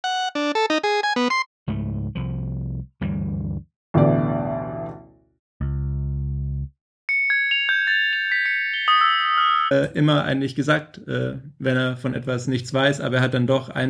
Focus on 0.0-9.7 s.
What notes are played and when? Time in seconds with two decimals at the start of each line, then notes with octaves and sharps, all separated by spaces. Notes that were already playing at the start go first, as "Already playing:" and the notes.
0.04 F#5
0.35 D4
0.55 A4
0.70 D#4
0.84 G#4
1.03 G#5
1.16 B3
1.30 C6
1.67 C#2 G#2 A3
2.15 C2 F3
3.01 D2 G2 E3 G3
3.94 A1 D2 B2 D3 D5
5.61 C#2
7.09 C#7
7.30 G#6
7.51 F7
7.69 G6
7.87 A6
8.13 F7
8.32 B6
8.46 C#7
8.74 G7
8.88 D#6
9.01 E6
9.38 F6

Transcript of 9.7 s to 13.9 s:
immer eigentlich gesagt, wenn er von etwas nichts weiß, aber er hat dann doch ein,